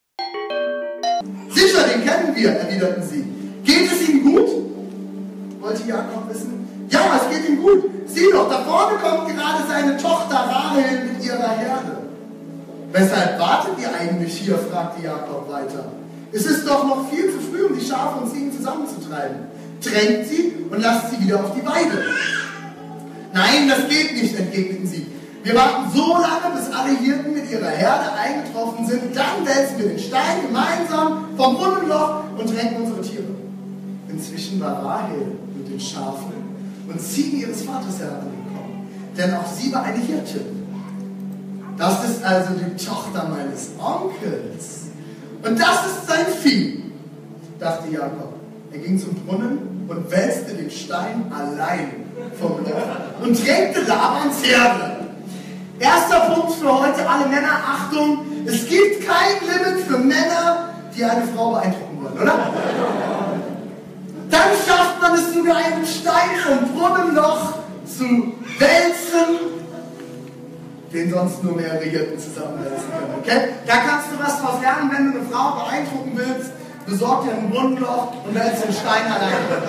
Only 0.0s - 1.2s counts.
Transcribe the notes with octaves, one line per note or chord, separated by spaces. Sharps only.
F4 G5
G#4
B3 D5
B3
F4
G#4
F5